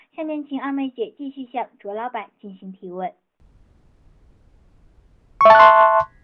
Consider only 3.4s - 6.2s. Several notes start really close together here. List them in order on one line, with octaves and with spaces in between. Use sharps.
C#6 E5 A5 F#6 C6